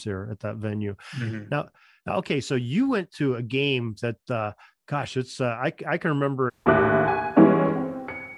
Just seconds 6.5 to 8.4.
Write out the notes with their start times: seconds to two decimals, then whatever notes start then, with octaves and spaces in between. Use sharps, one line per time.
6.66 A#1 D#2 A2 E5 D6 F#6
7.08 G#5
7.36 E3 G3 G#3 B3 C#4 E4
7.76 C4
8.08 C#7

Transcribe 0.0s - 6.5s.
there at that venue. Mm-hmm. Now, okay, so you went to a game that uh, gosh, it's uh, I I can remember